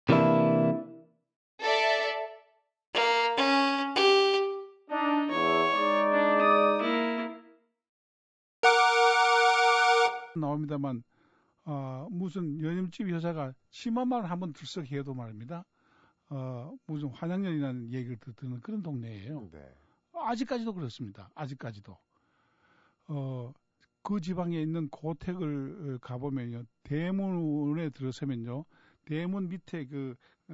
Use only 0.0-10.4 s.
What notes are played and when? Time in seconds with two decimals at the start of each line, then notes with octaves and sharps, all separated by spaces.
0.09 C3 E3 A#3 D4 E4
1.62 A4 D5 E5
2.94 A#3
3.37 C#4
3.96 G4
4.91 D4 D#4
5.30 E2 E4 C#5
5.73 G#3 D#4 D5
6.12 D4
6.41 D#6
6.81 A#3 E4
8.63 A#4 F#5 D6